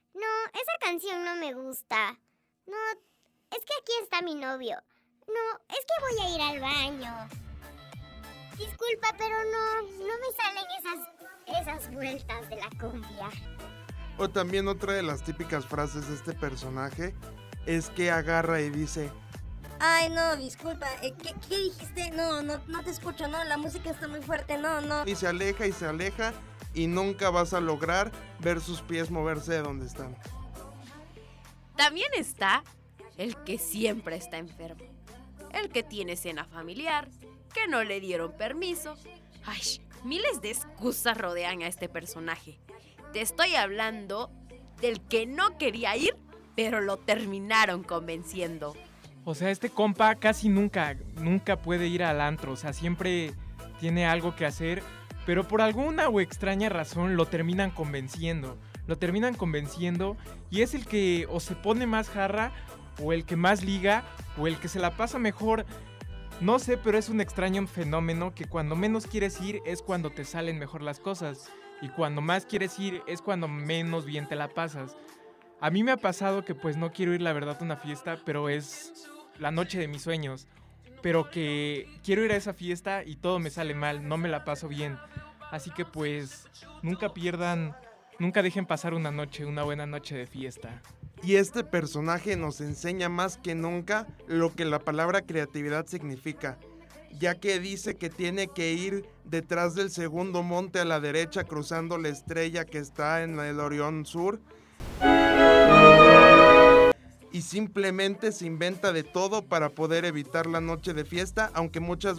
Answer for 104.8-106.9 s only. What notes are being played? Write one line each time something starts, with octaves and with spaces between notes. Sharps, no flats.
C#4 E4 G#4 F#5
C#4 G#4 B4 E5
D#3 G#3 B3 E4 A#4 D#5
E3 B3 E4 A#4 C#5
C#4 G#4 B4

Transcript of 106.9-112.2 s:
y simplemente se inventa de todo para poder evitar la noche de fiesta, aunque muchas